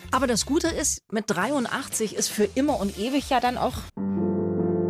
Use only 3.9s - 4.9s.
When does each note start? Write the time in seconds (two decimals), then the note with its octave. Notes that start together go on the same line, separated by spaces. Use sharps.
3.97 G2
4.17 F3 A3
4.38 G2
4.57 F3 A3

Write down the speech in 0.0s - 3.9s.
Aber das Gute ist, mit 83 ist für immer und ewig ja dann auch